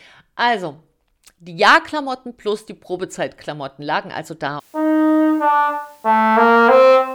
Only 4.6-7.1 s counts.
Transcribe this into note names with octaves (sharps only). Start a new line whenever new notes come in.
D#4
D4
A3
A#3
C4